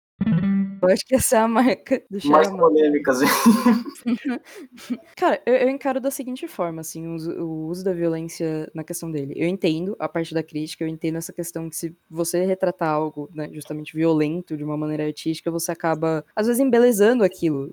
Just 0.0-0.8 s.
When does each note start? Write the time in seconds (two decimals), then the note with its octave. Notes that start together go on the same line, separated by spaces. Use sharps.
0.21 G3
0.26 A3
0.32 E3
0.37 F#3
0.43 G3